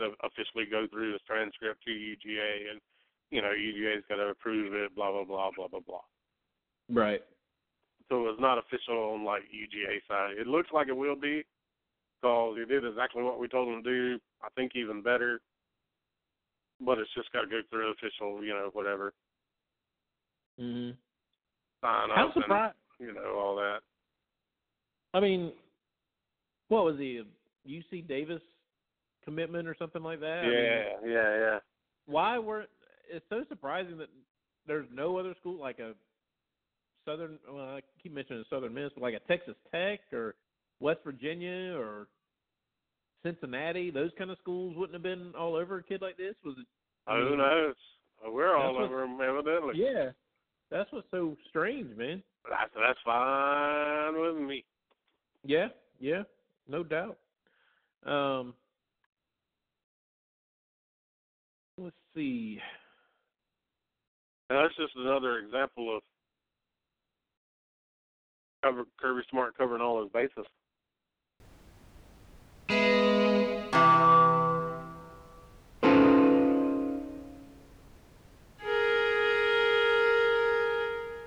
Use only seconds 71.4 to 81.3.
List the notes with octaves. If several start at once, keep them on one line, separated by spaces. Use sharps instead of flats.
G#3 B3 B4 E5
C3 E3
C#4 D#4 F4 A4 B4 C5
G#4 A#4